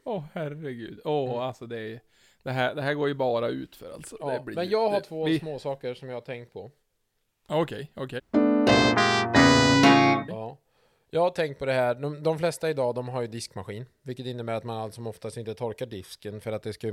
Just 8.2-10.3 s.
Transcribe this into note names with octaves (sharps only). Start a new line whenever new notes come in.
A3 B3 D4
C2 F#2 A#2 C5
G#3 G4 F5
A1 E2 C#3 A#3 B3 B4 A#6
A3 C#4 D#4 F4